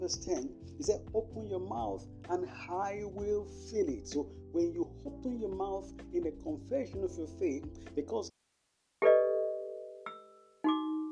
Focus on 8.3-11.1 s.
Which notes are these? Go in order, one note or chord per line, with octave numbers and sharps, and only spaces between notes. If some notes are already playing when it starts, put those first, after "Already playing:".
G4 A4 B4 D5 D#5
E6
D#4 F#4 D6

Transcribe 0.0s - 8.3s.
verse 10, He said, Open your mouth and I will fill it. So when you open your mouth in a confession of your faith, because